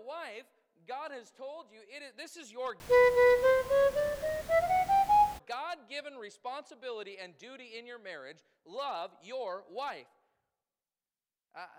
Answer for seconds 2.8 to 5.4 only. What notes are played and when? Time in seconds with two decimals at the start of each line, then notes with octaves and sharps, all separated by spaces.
2.90 B4
3.16 B4
3.42 C5
3.69 C#5
3.95 D5
4.22 D#5
4.48 E5
4.61 F5
4.68 F#5
4.88 G5
5.08 G#5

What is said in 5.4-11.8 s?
God given responsibility and duty in your marriage. Love your wife. Uh,